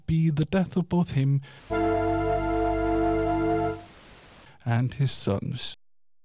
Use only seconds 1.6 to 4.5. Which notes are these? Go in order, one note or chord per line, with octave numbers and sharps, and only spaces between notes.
G1 E4 A4 F5